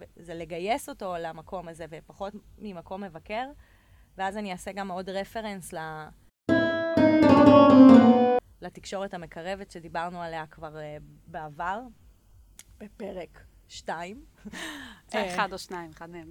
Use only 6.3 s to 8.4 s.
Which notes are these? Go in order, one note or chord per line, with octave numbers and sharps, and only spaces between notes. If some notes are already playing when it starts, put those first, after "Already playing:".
E4
D#4
D4
C#4
D4
C#4
C4
A#3
B3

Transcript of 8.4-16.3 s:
לתקשורת המקרבת שדיברנו עליה כבר uh, בעבר, בפרק 2. זה אחד או שניים, אחד מהם.